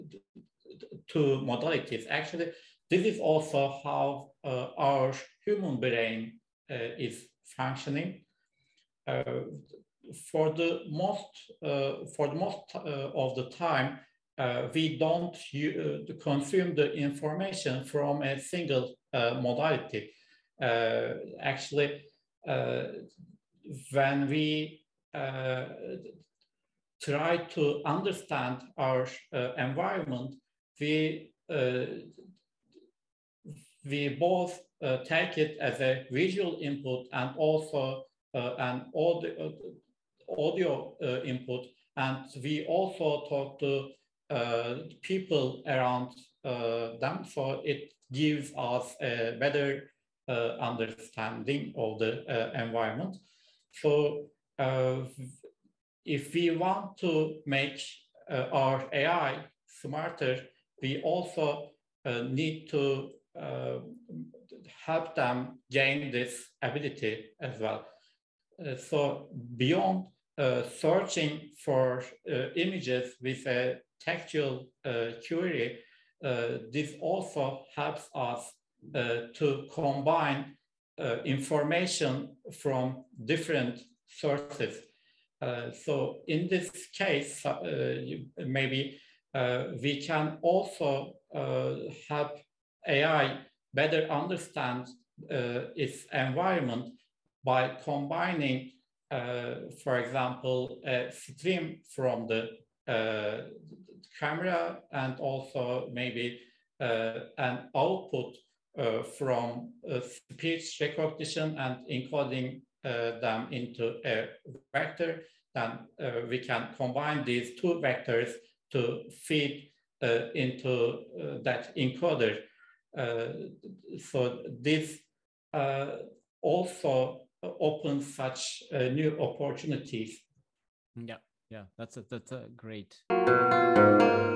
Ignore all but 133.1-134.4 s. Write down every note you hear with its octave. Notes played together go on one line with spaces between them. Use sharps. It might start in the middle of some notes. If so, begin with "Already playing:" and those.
Already playing: F#3 A#3 F4
B2
F4
G#2
A#3